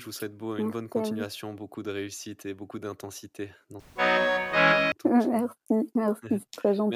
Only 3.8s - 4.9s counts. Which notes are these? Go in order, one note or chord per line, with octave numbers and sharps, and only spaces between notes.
F#3 B3 D#4 C#5
E3 G#3 C#4 E4 D#5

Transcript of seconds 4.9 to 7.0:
tout. Merci, merci, c'est très gentil.